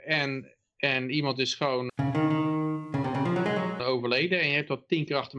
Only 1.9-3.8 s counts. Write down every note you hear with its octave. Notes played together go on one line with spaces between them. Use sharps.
C#3
D#3
D#3
C#3
C3
C#3
F3
F#3
G#3
F#3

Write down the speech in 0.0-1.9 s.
en, en iemand is gewoon